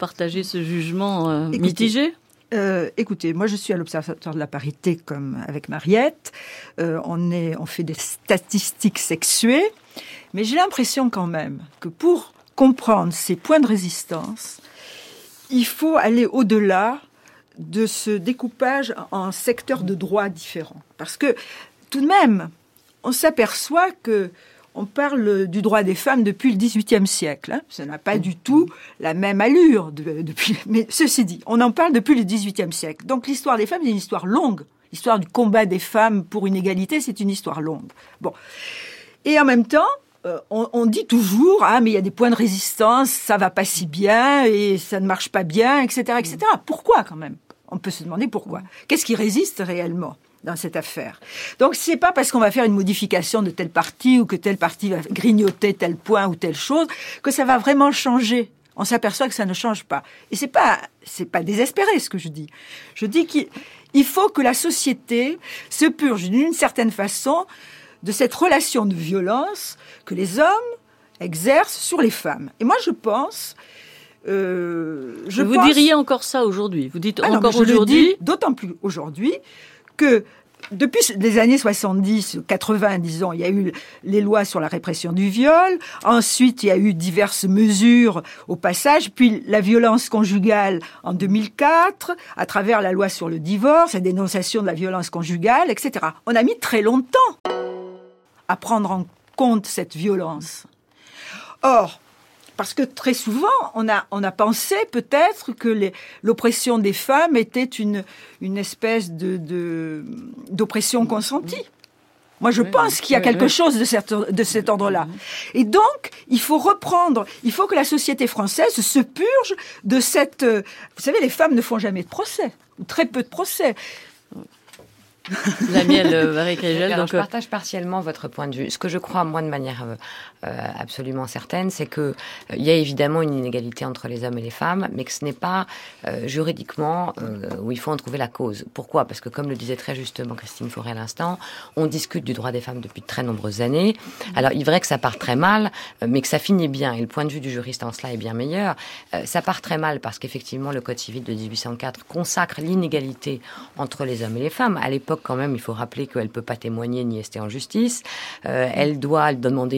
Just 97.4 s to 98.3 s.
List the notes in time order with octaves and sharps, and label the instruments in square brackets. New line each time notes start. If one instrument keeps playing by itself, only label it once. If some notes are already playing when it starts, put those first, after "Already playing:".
[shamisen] F#3 B4